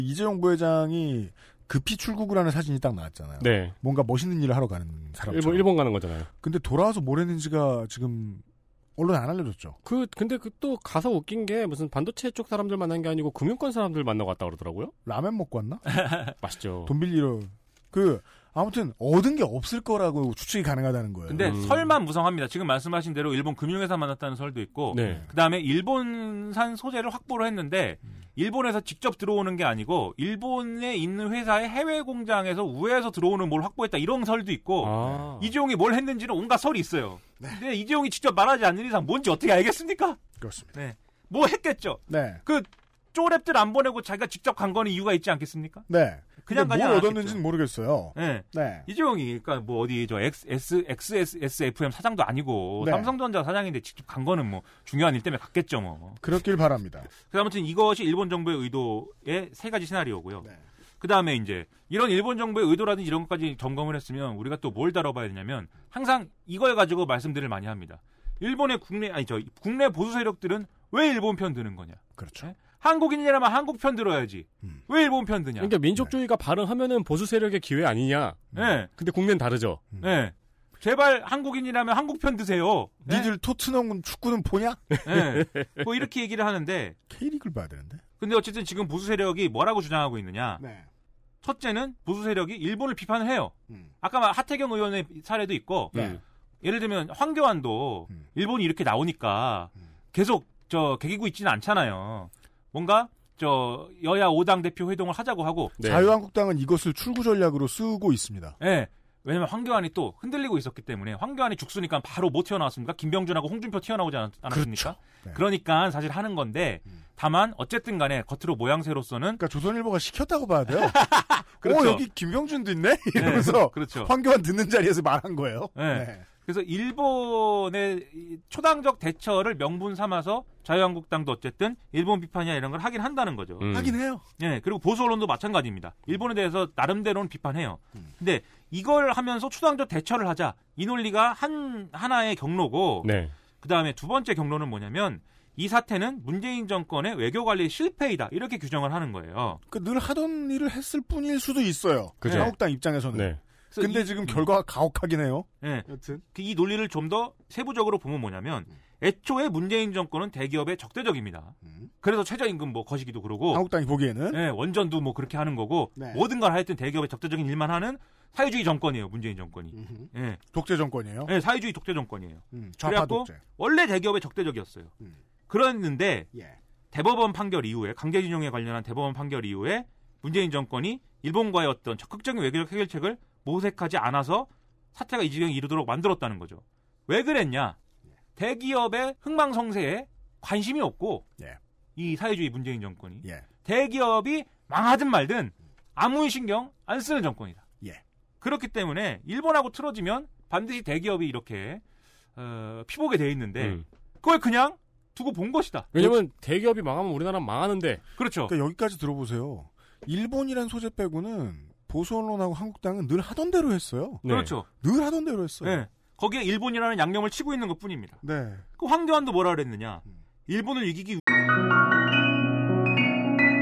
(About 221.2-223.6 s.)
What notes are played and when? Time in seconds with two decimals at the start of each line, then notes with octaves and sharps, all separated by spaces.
221.27 B2 A#6 C#7
221.49 D#6 F#6
221.56 F#3
221.70 C#6 F6
221.84 B2
221.91 F#6 A#6
222.07 F7
222.12 C#4 D#7 F#7
222.40 B2
222.69 F#3
222.86 D#7
222.97 B2 C#7 F7
223.25 C#4
223.39 B6 D#7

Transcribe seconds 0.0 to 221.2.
이재용 부회장이 급히 출국을 하는 사진이 딱 나왔잖아요. 네. 뭔가 멋있는 일을 하러 가는 사람. 일본 일본 가는 거잖아요. 근데 돌아와서 뭘 했는지가 지금 언론에 안 알려줬죠. 그 근데 그또 가서 웃긴 게 무슨 반도체 쪽 사람들 만난 게 아니고 금융권 사람들 만나고 왔다 그러더라고요. 라면 먹고 왔나? 맛있죠. 돈 빌리러 그 아무튼 얻은 게 없을 거라고 추측이 가능하다는 거예요. 근데 음. 설만 무성합니다. 지금 말씀하신 대로 일본 금융회사 만났다는 설도 있고, 네. 그 다음에 일본산 소재를 확보를 했는데, 일본에서 직접 들어오는 게 아니고, 일본에 있는 회사의 해외 공장에서 우회해서 들어오는 뭘 확보했다 이런 설도 있고, 아. 이재용이 뭘 했는지는 온갖 설이 있어요. 근데 이재용이 직접 말하지 않는 이상 뭔지 어떻게 알겠습니까? 그렇습니다. 네. 뭐 했겠죠. 네. 그 쪼랩들 안 보내고 자기가 직접 간 거는 이유가 있지 않겠습니까? 네. 그냥 가지 뭘. 얻었는지는 모르겠어요. 네. 네. 이재용이 그러니까 뭐 어디 저 X, S, XSFM 사장도 아니고 네. 삼성전자 사장인데 직접 간 거는 뭐 중요한 일 때문에 갔겠죠 뭐. 그렇길 바랍니다. 그 아무튼 이것이 일본 정부의 의도의 세 가지 시나리오고요. 네. 그 다음에 이제 이런 일본 정부의 의도라든지 이런 것까지 점검을 했으면 우리가 또뭘 다뤄봐야 되냐면 항상 이걸 가지고 말씀들을 많이 합니다. 일본의 국내 아니 저 국내 보수 세력들은 왜 일본 편 드는 거냐? 그렇죠. 네? 한국인이라면 한국 편 들어야지. 왜 일본 편 드냐? 그러니까 민족주의가 발흥하면은 보수 세력의 기회 아니냐. 네. 근데 국내는 다르죠. 네. 제발 한국인이라면 한국 편 드세요. 네? 니들 토트넘 축구는 보냐? 네. 뭐 이렇게 얘기를 하는데 K리그를 봐야 되는데. 근데 어쨌든 지금 보수 세력이 뭐라고 주장하고 있느냐? 네. 첫째는 보수 세력이 일본을 비판을 해요. 음. 아까 말 하태경 의원의 사례도 있고 네. 예를 들면 황교안도 음. 일본이 이렇게 나오니까 계속 저 개기고 있지는 않잖아요. 뭔가 저 여야 5당 대표 회동을 하자고 하고 네. 자유한국당은 이것을 출구 전략으로 쓰고 있습니다. 예. 왜냐면 황교안이 또 흔들리고 있었기 때문에 황교안이 죽수니까 바로 못 튀어나왔습니까? 김병준하고 홍준표 튀어나오지 않았, 않았습니까? 네. 음. 그러니까 사실 하는 건데 다만 어쨌든 간에 겉으로 모양새로서는 그러니까 조선일보가 시켰다고 봐야 돼요. 그렇죠. 오 여기 김병준도 있네 이러면서 그렇죠. 황교안 듣는 자리에서 말한 거예요. 네. 그래서 일본의 이 초당적 대처를 명분 삼아서 자유한국당도 어쨌든 일본 비판이나 이런 걸 하긴 한다는 거죠. 음. 하긴 해요. 예, 그리고 보수 언론도 마찬가지입니다. 일본에 대해서 나름대로는 비판해요. 근데 이걸 하면서 초당적 대처를 하자. 이 논리가 한 하나의 경로고 네. 그 다음에 두 번째 경로는 뭐냐면 이 사태는 문재인 정권의 외교 관리 실패이다. 이렇게 규정을 하는 거예요. 그늘 하던 일을 했을 뿐일 수도 있어요. 그죠. 한국당 입장에서는. 네. 근데 이- 지금 결과가 가혹하긴 해요. 예. 여튼. 그이 논리를 좀더 세부적으로 보면 뭐냐면 애초에 문재인 정권은 대기업에 적대적입니다. 그래서 최저임금 뭐 거시기도 그러고 한국당이 보기에는 예, 원전도 뭐 그렇게 하는 거고 네. 모든 걸 하여튼 대기업에 적대적인 일만 하는 사회주의 정권이에요. 문재인 정권이. 예. 독재 정권이에요. 예, 사회주의 독재 정권이에요. 음, 좌파 그래갖고 독재. 원래 대기업에 적대적이었어요. 그랬는데 예. 대법원 판결 이후에 강제징용에 관련한 대법원 판결 이후에 문재인 정권이 일본과의 어떤 적극적인 외교적 해결책을 모색하지 않아서 사태가 이 지경에 이르도록 만들었다는 거죠. 왜 그랬냐? 대기업의 흥망성쇠에 관심이 없고 예. 이 사회주의 문재인 정권이 예. 대기업이 망하든 말든 아무 신경 안 쓰는 정권이다. 예. 그렇기 때문에 일본하고 틀어지면 반드시 대기업이 이렇게 어, 피보게 돼 있는데 음. 그걸 그냥 두고 본 것이다. 왜냐면 대기업이 망하면 우리나라는 망하는데. 그렇죠. 그러니까 여기까지 들어보세요. 일본이란 소재 빼고는 보수 언론하고 한국당은 늘 하던 대로 했어요. 네. 그렇죠. 늘 하던 대로 했어요. 네. 거기에 일본이라는 양념을 치고 있는 것 뿐입니다. 네. 그 황교안도 뭐라 그랬느냐. 일본을 이기기